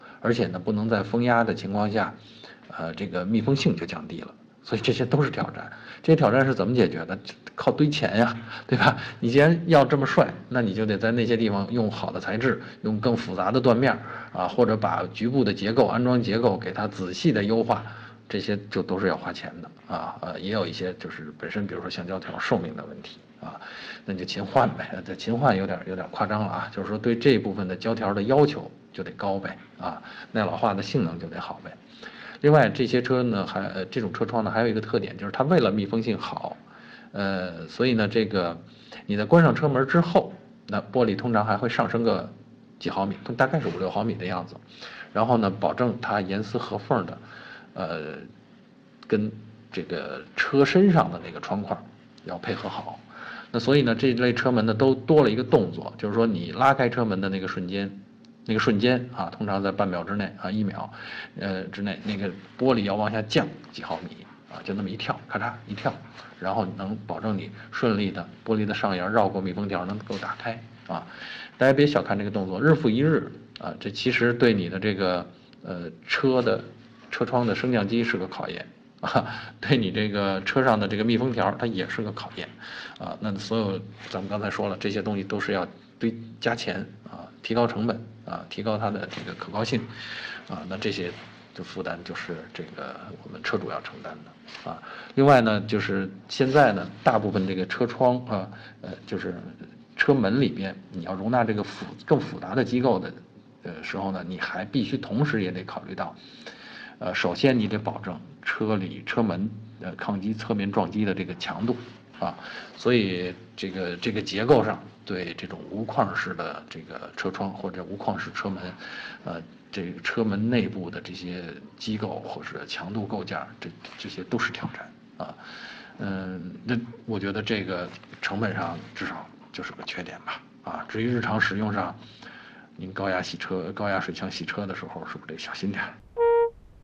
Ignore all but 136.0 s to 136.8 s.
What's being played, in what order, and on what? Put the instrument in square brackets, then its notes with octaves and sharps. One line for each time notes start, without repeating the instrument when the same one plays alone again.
[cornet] A#4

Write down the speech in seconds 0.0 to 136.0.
而且呢，不能在风压的情况下，呃，这个密封性就降低了。所以这些都是挑战。这些挑战是怎么解决的？靠堆钱呀， 对吧？你既然要这么帅，那你就得在那些地方用好的材质，用更复杂的断面啊，或者把局部的结构、安装结构给它仔细的优化，这些就都是要花钱的啊。呃，也有一些就是本身，比如说橡胶条寿命的问题啊，那就勤换呗。这勤换有点有点夸张了啊，就是说对这部分的胶条的要求就得高呗啊，耐老化的性能就得好呗。另外，这些车呢，还呃这种车窗呢，还有一个特点，就是它为了密封性好，呃，所以呢，这个你在关上车门之后，那玻璃通常还会上升个几毫米，大概是五六毫米的样子，然后呢，保证它严丝合缝的，呃，跟这个车身上的那个窗框要配合好。那所以呢，这一类车门呢都多了一个动作，就是说你拉开车门的那个瞬间。那个瞬间啊，通常在半秒之内啊，一秒，呃之内，那个玻璃要往下降几毫米啊，就那么一跳，咔嚓一跳，然后能保证你顺利的玻璃的上沿绕过密封条能够打开啊。大家别小看这个动作，日复一日啊，这其实对你的这个呃车的车窗的升降机是个考验啊，对你这个车上的这个密封条它也是个考验啊。那所有咱们刚才说了，这些东西都是要堆加钱啊，提高成本。啊，提高它的这个可靠性，啊，那这些的负担就是这个我们车主要承担的啊。另外呢，就是现在呢，大部分这个车窗啊，呃，就是车门里边，你要容纳这个复更复杂的机构的呃时候呢，你还必须同时也得考虑到，呃，首先你得保证车里车门呃抗击侧面撞击的这个强度。啊，所以这个这个结构上，对这种无框式的这个车窗或者无框式车门，呃，这个车门内部的这些机构或者强度构件，这这些都是挑战啊。嗯，那我觉得这个成本上至少就是个缺点吧。啊，至于日常使用上，您高压洗车、高压水枪洗车的时候，是不是得小心点